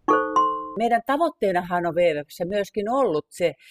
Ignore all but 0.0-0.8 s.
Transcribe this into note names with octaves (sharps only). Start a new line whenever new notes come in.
D#4 A4 C5 C#6
C6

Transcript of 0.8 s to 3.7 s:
Meidän tavoitteenahan on WWFssä myöskin ollut se,